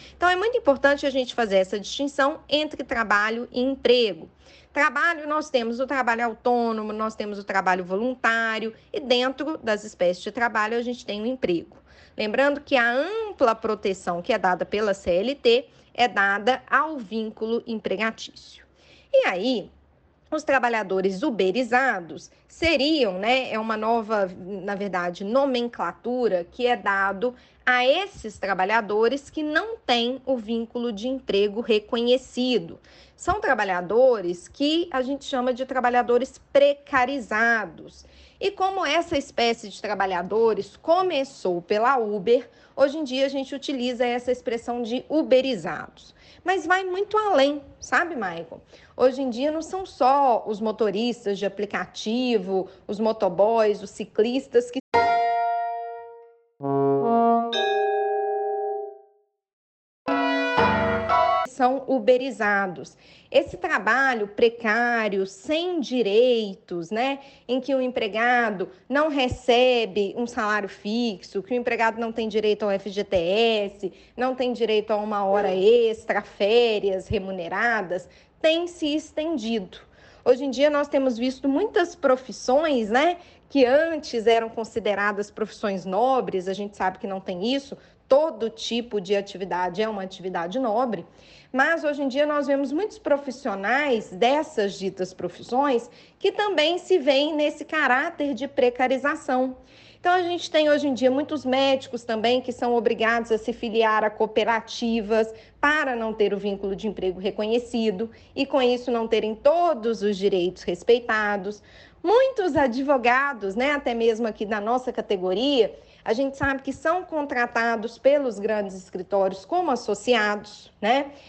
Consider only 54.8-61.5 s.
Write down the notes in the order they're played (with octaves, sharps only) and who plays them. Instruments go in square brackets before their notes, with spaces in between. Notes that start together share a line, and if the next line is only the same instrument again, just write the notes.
[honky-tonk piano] A#4 [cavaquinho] F5
[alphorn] C#3
A#3
[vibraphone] G4 G#4 D#5 E5 G5
[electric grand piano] C#4 [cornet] B4 [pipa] E5 F5
[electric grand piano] D2 G2 A#4 [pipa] B3 A5 B5 [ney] E5
[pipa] B2 F5 [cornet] F#5 [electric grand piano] B5 C#6 E6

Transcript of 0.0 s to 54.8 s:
Então é muito importante a gente fazer essa distinção entre trabalho e emprego. Trabalho, nós temos o trabalho autônomo, nós temos o trabalho voluntário e dentro das espécies de trabalho a gente tem o emprego. Lembrando que a ampla proteção que é dada pela CLT é dada ao vínculo empregatício. E aí, os trabalhadores uberizados seriam, né, é uma nova, na verdade, nomenclatura que é dado a esses trabalhadores que não têm o vínculo de emprego reconhecido. São trabalhadores que a gente chama de trabalhadores precarizados. E como essa espécie de trabalhadores começou pela Uber, hoje em dia a gente utiliza essa expressão de uberizados. Mas vai muito além, sabe, Michael? Hoje em dia não são só os motoristas de aplicativo, os motoboys, os ciclistas que